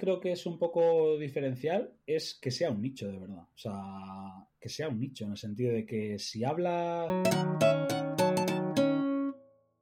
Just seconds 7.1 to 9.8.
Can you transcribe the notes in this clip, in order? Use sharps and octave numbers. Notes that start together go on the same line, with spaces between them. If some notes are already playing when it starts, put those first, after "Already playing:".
Already playing: F#3
E5
D#3 F#5
C#4 E5
D#3 F#5
F#3 A5
A5
D#3 A5
C#4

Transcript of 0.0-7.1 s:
creo que es un poco diferencial es que sea un nicho de verdad. O sea, que sea un nicho en el sentido de que si habla